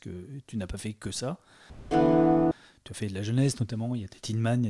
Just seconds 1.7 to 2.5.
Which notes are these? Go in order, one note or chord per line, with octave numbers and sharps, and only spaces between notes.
D3 E3 B3